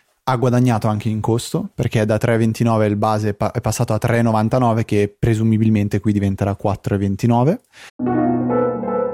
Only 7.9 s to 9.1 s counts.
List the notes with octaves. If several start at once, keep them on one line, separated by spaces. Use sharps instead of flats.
B2
F#4
D#4 F4
B2
C5
A#3 A4 B4
G3
C5
A4 B4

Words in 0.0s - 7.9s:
Ha guadagnato anche in costo perché da 3,29 il base è passato a 3,99 che presumibilmente qui diventerà 4,29